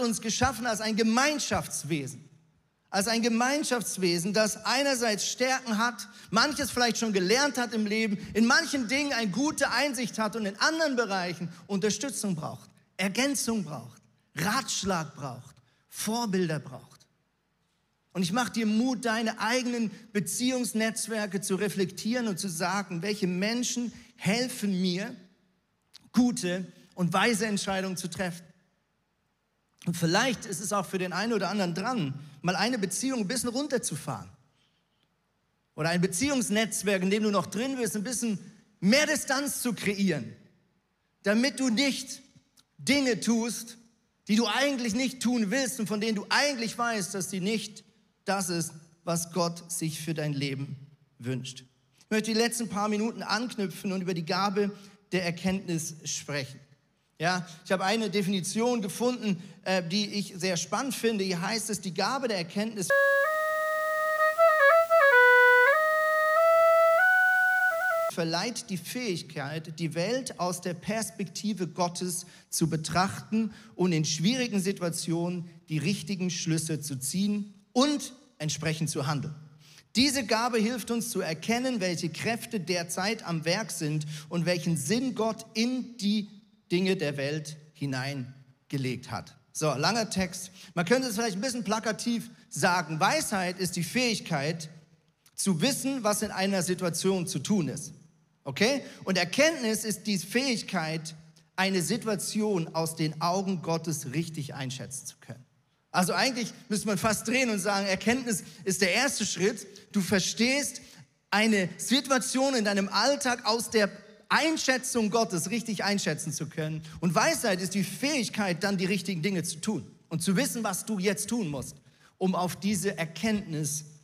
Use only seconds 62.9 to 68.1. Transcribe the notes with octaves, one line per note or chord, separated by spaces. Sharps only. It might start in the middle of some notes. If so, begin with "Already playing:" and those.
Already playing: C#5
D#5
D#5
E5
D#5
C#5
E5
E5
C#5
B4
C#5
D#5
E5
F#5
F#5
E5
F#5
E5